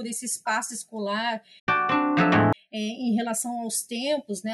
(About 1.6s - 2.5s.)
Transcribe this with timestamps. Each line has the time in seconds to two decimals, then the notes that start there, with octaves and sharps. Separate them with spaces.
1.68 F#4 D5 G5 A5
1.89 C4 D4
2.17 F3 F#3 A4 E5
2.32 E2 A2 E3 G#3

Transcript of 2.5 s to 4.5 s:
é, em relação aos tempos, né?